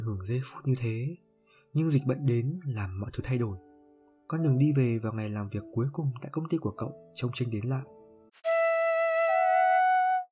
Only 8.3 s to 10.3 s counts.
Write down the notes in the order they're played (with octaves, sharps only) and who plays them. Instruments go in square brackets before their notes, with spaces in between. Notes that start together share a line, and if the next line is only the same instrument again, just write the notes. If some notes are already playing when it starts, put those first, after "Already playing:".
[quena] E5
[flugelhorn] F#5